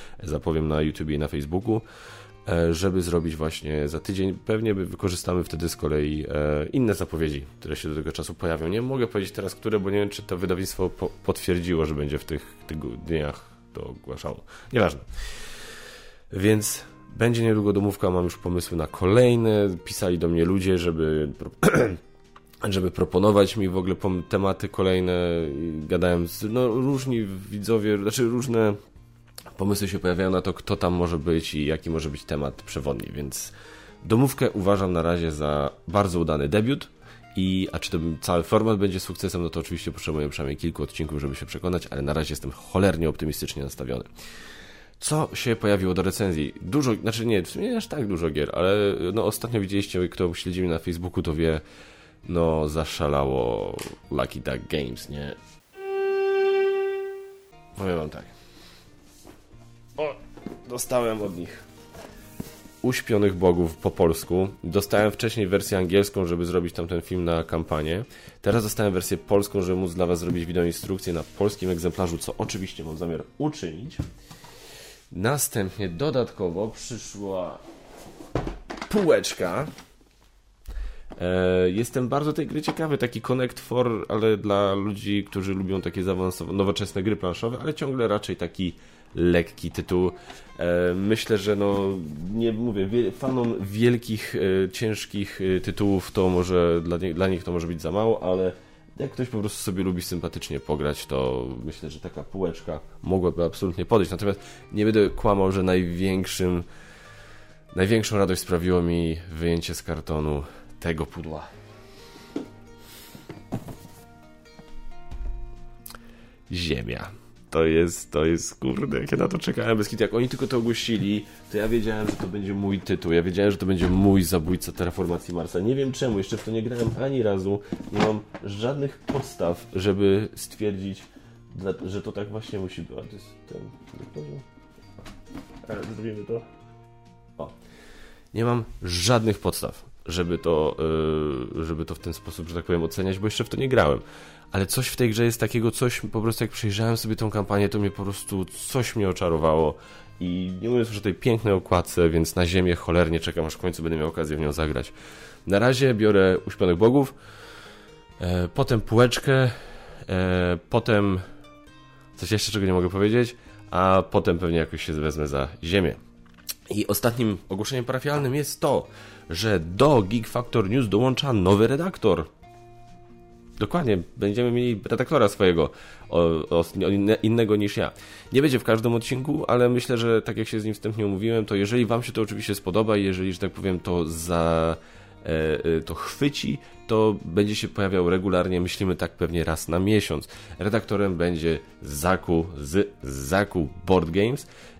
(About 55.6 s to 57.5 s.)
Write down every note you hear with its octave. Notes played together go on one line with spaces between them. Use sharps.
G4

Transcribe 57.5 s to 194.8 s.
Powiem wam tak. O, dostałem od nich Uśpionych Bogów po polsku. Dostałem wcześniej wersję angielską, żeby zrobić tam ten film na kampanię. Teraz dostałem wersję polską, żeby móc dla Was zrobić wideoinstrukcję na polskim egzemplarzu, co oczywiście mam zamiar uczynić. Następnie dodatkowo przyszła półeczka. E, jestem bardzo tej gry ciekawy, taki Connect 4, ale dla ludzi, którzy lubią takie zaawansowane, nowoczesne gry planszowe, ale ciągle raczej taki lekki tytuł. E, myślę, że no, nie mówię, fanom wielkich, e, ciężkich tytułów to może, dla, nie, dla nich to może być za mało, ale jak ktoś po prostu sobie lubi sympatycznie pograć, to myślę, że taka półeczka mogłaby absolutnie podejść. Natomiast nie będę kłamał, że największym, największą radość sprawiło mi wyjęcie z kartonu tego pudła. Ziemia. To jest, to jest, kurde, jak ja na to czekałem bez Jak oni tylko to ogłosili, to ja wiedziałem, że to będzie mój tytuł. Ja wiedziałem, że to będzie mój zabójca terraformacji Marsa. Nie wiem czemu, jeszcze w to nie grałem ani razu. Nie mam żadnych podstaw, żeby stwierdzić, że to tak właśnie musi być. To jest ten, ten Zrobimy to. O. Nie mam żadnych podstaw, żeby to, yy, żeby to w ten sposób, że tak powiem, oceniać, bo jeszcze w to nie grałem ale coś w tej grze jest takiego, coś po prostu jak przejrzałem sobie tą kampanię, to mnie po prostu coś mnie oczarowało i nie mówiąc już o tej pięknej okładce, więc na ziemię cholernie czekam, aż w końcu będę miał okazję w nią zagrać. Na razie biorę Uśpionych Bogów, e, potem półeczkę, e, potem coś jeszcze, czego nie mogę powiedzieć, a potem pewnie jakoś się wezmę za ziemię. I ostatnim ogłoszeniem parafialnym jest to, że do Geek Factor News dołącza nowy redaktor. Dokładnie, będziemy mieli redaktora swojego, o, o, innego niż ja. Nie będzie w każdym odcinku, ale myślę, że tak jak się z nim wstępnie umówiłem, to jeżeli Wam się to oczywiście spodoba i jeżeli, że tak powiem, to za E, e, to chwyci, to będzie się pojawiał regularnie, myślimy tak pewnie raz na miesiąc. Redaktorem będzie Zaku z Zaku Board Games,